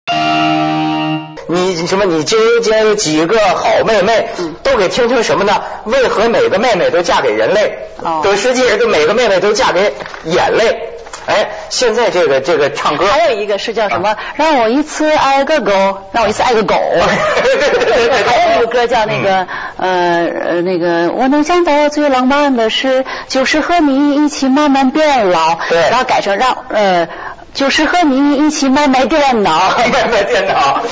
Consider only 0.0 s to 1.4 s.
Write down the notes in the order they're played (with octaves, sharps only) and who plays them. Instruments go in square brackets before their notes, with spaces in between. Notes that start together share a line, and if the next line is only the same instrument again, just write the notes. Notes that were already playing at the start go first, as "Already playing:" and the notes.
[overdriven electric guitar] D#3 F5